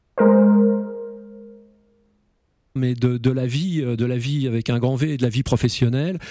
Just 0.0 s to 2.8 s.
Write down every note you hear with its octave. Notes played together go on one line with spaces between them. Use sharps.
G#3 A#4 C5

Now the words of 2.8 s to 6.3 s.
mais de, de la vie, de la vie avec un grand V et de la vie professionnelle,